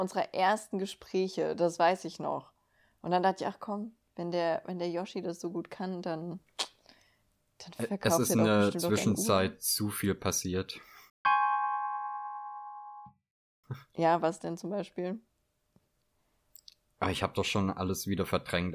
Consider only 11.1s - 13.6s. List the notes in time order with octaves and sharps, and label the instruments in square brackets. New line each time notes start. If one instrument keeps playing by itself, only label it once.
[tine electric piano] G#5 C6 C#6 G6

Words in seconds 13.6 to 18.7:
Ja, was denn zum Beispiel? Ich habe doch schon alles wieder verdrängt,